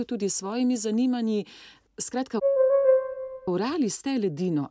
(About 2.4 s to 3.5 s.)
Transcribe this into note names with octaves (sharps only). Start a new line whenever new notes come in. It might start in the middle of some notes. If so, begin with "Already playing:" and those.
C#5
C5
C#5
C5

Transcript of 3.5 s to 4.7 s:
urali ste ledino